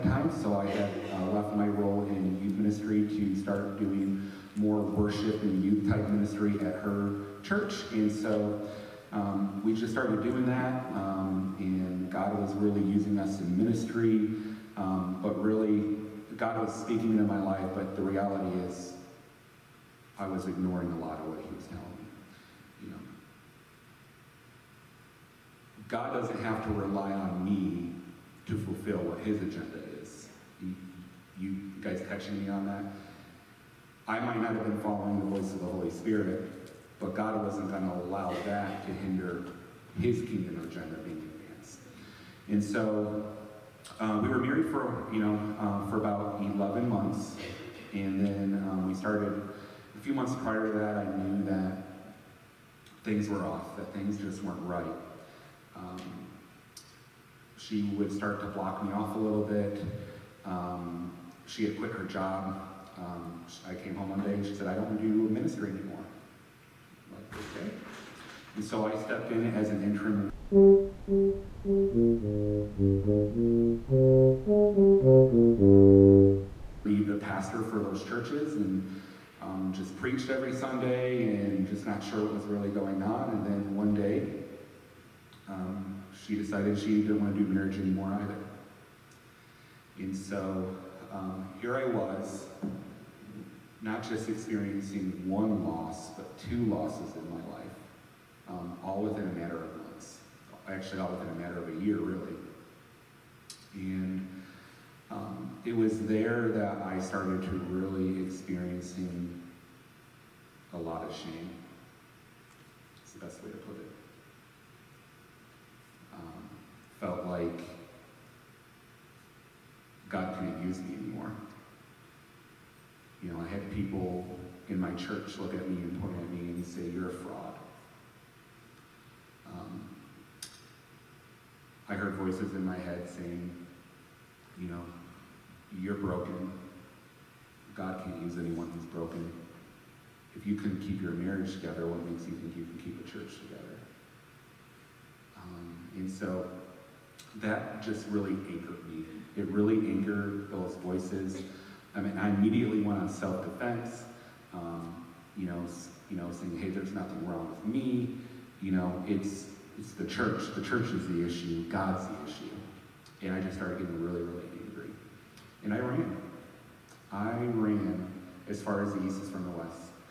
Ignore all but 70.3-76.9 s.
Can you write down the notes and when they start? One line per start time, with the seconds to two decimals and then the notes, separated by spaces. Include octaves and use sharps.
70.53 G3
71.09 G3
71.65 G3
71.93 A#2
72.21 G#2
72.77 G2
73.05 G#2
73.33 A#2
73.90 C3
74.47 G#3
74.75 G3
75.02 C3
75.31 A#2
75.59 G2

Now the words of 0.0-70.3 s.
time, so I had uh, left my role in youth ministry to start doing more worship and youth type ministry at her church. And so um, we just started doing that, um, and God was really using us in ministry, um, but really, God was speaking into my life, but the reality is, I was ignoring a lot of what He was telling me. You know, God doesn't have to rely on me to fulfill what His agenda is. You, you guys catching me on that? I might not have been following the voice of the Holy Spirit, but God wasn't going to allow that to hinder His kingdom agenda being advanced. And so uh, we were married for you know uh, for about 11 months, and then um, we started. A few months prior to that, I knew that things were off, that things just weren't right. Um, she would start to block me off a little bit. Um, she had quit her job. Um, I came home one day and she said, I don't do ministry anymore. I'm like, okay. And so I stepped in as an interim